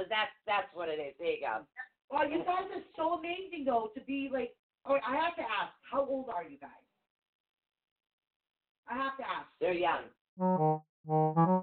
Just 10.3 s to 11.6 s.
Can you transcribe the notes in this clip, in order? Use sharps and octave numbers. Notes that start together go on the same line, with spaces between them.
F#3
D#3
D#3
E3
F#3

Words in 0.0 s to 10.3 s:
That's that's what it is. There you go. Well, you guys are so amazing, though, to be like. Oh, I have to ask, how old are you guys? I have to ask, They're young.